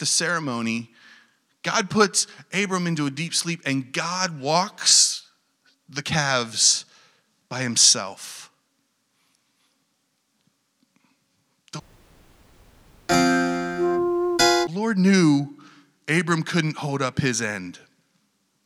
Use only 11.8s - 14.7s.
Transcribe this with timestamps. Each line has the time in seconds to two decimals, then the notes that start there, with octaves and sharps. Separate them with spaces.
13.10 F3 C4 C5
13.77 F4
14.39 F4 B4 F5 G#5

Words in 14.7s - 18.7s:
lord knew abram couldn't hold up his end.